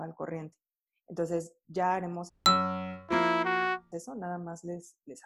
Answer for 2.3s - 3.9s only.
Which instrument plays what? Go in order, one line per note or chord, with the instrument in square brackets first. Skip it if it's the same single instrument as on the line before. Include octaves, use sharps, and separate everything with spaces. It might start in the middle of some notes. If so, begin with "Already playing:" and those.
[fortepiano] F#2 [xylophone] E6
[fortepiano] F3 A#3 [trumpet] E4
[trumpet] F#4